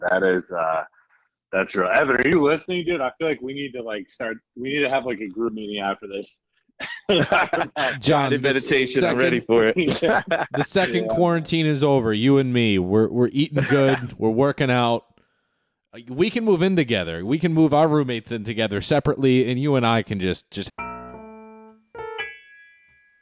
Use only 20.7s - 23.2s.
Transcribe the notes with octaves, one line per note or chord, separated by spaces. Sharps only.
B1 A#5 E6 D7
A3
A4 A#4
G#6 B6 C#7 D7 E7 F#7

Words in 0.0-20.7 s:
That is uh that's real. Evan, are you listening, dude? I feel like we need to like start we need to have like a group meeting after this. John, Guided the meditation. I'm ready for it. the second Yeah. quarantine is over. You and me, we're we're eating good. we're working out. We can move in together. We can move our roommates in together separately, and you and I can just just